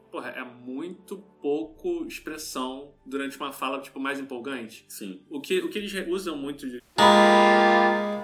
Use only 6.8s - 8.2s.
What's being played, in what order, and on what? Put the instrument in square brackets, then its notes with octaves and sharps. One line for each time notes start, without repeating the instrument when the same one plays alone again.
[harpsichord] G#3 [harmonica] A#3 F4 G4 [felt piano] A#5 B5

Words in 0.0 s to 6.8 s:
porra, é muito pouco expressão durante uma fala, tipo, mais empolgante. Sim. O que, o que eles usam muito